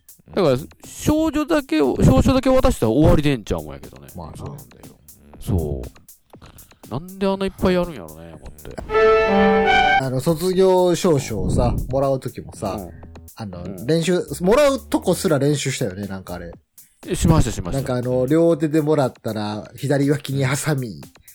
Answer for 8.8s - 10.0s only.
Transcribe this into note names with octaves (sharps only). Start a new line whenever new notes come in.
A4 E5
G3 A4
F#5 G5